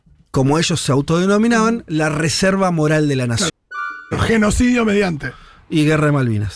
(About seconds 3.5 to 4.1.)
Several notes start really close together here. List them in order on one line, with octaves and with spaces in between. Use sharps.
F#6 D6 F6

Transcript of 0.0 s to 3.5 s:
como ellos se autodenominaban, la reserva moral de la nación.